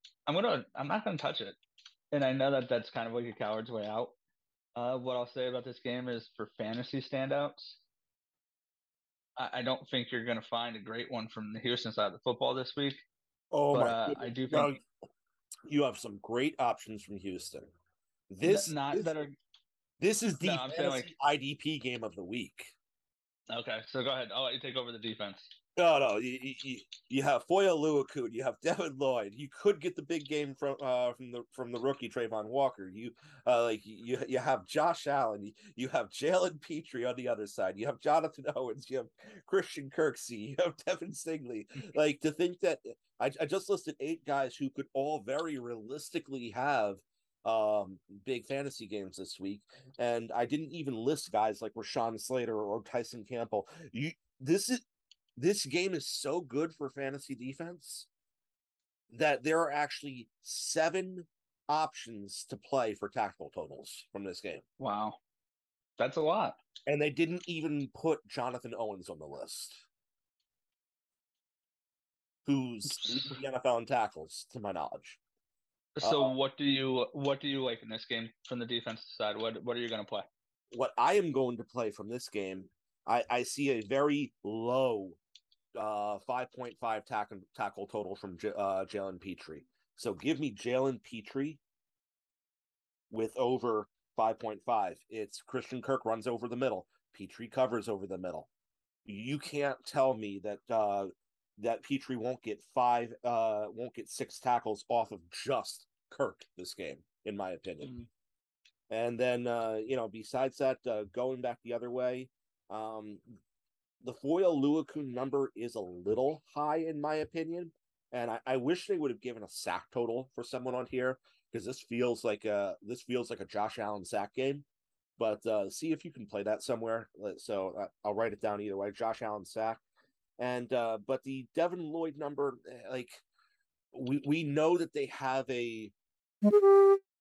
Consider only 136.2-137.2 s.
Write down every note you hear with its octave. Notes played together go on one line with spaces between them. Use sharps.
G#3
G#4
G4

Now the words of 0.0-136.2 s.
I'm gonna, I'm not gonna touch it, and I know that that's kind of like a coward's way out. Uh, what I'll say about this game is for fantasy standouts, I, I don't think you're gonna find a great one from the Houston side of the football this week. Oh but, my! Uh, I do think you have some great options from Houston. This not this, that are this is the no, like, IDP game of the week. Okay, so go ahead. I'll let you take over the defense. No, no, you, you, you have Foye Oluokun, you have Devin Lloyd. You could get the big game from uh from the from the rookie Travon Walker. You uh like you you have Josh Allen, you, you have Jalen Pitre on the other side. You have Jonathan Owens, you have Christian Kirksey, you have Devin Stingley. like to think that I, I just listed eight guys who could all very realistically have um big fantasy games this week and i didn't even list guys like rashawn slater or tyson campbell you this is this game is so good for fantasy defense that there are actually seven options to play for tackle totals from this game. Wow. That's a lot. And they didn't even put jonathan owens on the list who's the nfl in tackles to my knowledge. So uh, what do you what do you like in this game from the defensive side? What what are you going to play? What I am going to play from this game, I, I see a very low uh 5.5 tackle tackle total from J- uh Jalen Pitre. So give me Jalen Pitre with over 5.5. It's Christian Kirk runs over the middle. Pitre covers over the middle. You can't tell me that uh that Pitre won't get five, uh, won't get six tackles off of just Kirk this game, in my opinion. Mm-hmm. And then, uh, you know, besides that, uh, going back the other way, um, the Foye Oluokun number is a little high, in my opinion. And I, I wish they would have given a sack total for someone on here because this feels like a this feels like a Josh Allen sack game. But uh, see if you can play that somewhere. So uh, I'll write it down either way. Josh Allen sack and uh, but the Devin Lloyd number, like we we know that they have a